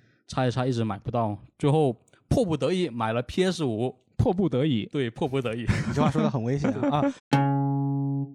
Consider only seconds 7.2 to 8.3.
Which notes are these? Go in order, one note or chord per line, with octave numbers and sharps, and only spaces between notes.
C#3